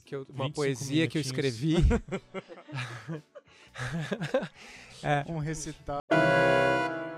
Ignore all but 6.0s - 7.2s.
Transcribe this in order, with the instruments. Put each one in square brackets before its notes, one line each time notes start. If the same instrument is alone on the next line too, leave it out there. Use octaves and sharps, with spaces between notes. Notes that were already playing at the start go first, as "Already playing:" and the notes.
[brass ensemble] C2 C3 C#5 [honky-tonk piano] D#3 E3 E4 [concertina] B4 F5